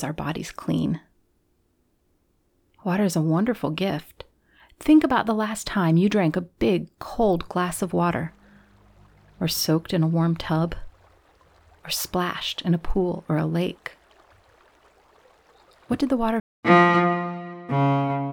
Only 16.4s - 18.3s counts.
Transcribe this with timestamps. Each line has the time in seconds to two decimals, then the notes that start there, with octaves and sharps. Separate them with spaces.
16.65 F3
17.70 C#3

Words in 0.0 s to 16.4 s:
our bodies clean. Water is a wonderful gift. Think about the last time you drank a big, cold glass of water, or soaked in a warm tub, or splashed in a pool or a lake. What did the water